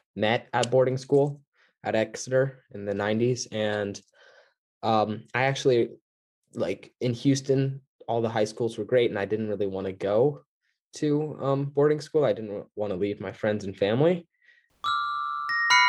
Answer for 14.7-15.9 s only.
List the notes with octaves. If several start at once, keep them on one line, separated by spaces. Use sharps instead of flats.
D6 E6 F6
A#6
B5 F6 F#6 C7 C#7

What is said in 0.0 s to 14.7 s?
met at boarding school at Exeter in the 90s. And um I actually like in Houston, all the high schools were great, and I didn't really want to go to um boarding school. I didn't want to leave my friends and family.